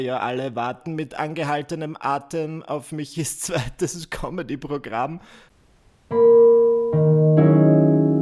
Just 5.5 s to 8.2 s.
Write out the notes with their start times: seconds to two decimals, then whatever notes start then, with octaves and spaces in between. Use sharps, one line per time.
6.11 A#3 B5
6.92 D#3
7.37 F#3 C#4 D#4 E4 G#4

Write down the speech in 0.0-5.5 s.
Ja, alle warten mit angehaltenem Atem auf Michis zweites Comedy-Programm.